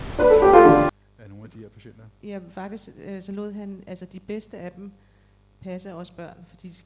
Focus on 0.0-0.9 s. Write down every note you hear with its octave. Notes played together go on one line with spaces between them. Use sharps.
D4 B4
A4
G4
F4 A4
D3